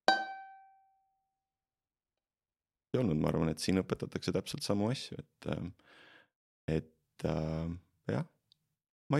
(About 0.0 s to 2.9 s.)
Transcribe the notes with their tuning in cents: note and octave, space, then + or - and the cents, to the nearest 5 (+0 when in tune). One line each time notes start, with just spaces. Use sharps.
G5 -20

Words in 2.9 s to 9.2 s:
ei olnud, ma arvan, et siin õpetatakse täpselt samu asju, et, ähm, et äh, jah, ma